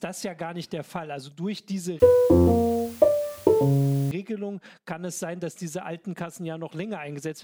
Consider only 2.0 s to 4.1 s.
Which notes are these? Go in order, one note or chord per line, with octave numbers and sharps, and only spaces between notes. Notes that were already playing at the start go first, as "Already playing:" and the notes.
B4
F2
A#3
D5
A4
C#3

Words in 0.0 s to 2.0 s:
das ja gar nicht der Fall. Also durch diese